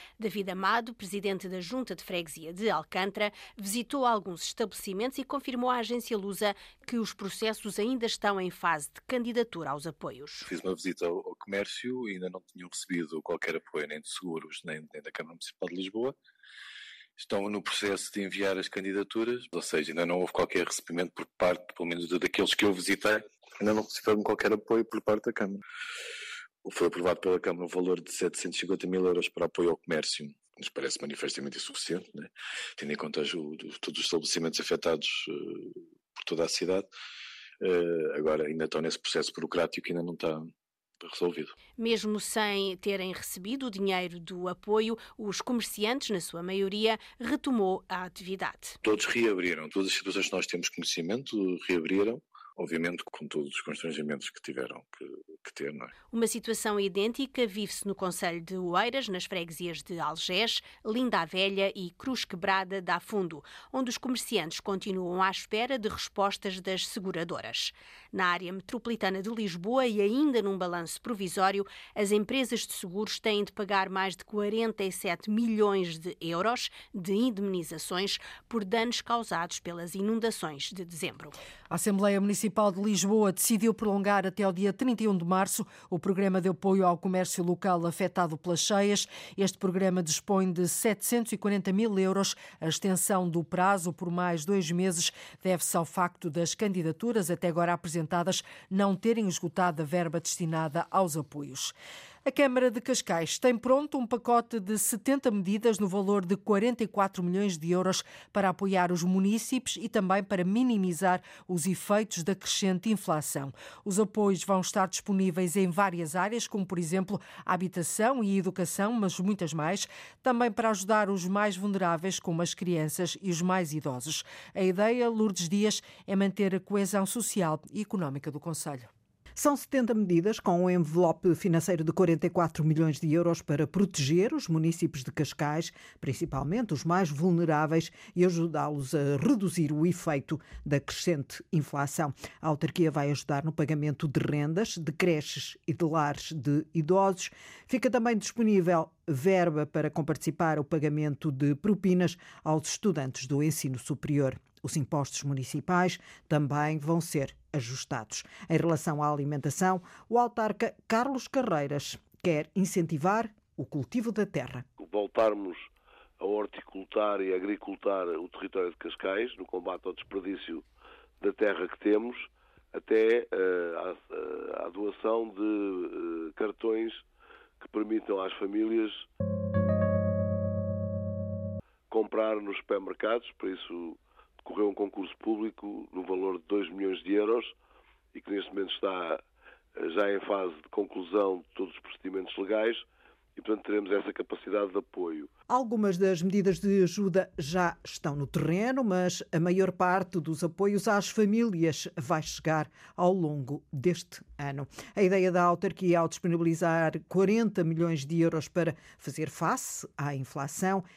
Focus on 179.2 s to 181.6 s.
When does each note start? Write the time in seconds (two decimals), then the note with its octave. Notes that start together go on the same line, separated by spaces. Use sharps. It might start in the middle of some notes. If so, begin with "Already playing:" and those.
Already playing: G2 F3 G#3 C5 C#5
179.54 G2 F3 G#3 C#5
179.69 D#5
179.81 C#5